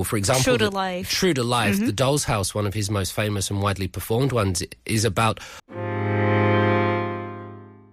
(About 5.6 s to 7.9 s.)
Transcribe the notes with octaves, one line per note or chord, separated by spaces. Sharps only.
G#2 C3 F3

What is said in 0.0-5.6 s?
For example, True to the- life. True to life. Mm-hmm. The Doll's House, one of his most famous and widely performed ones, is about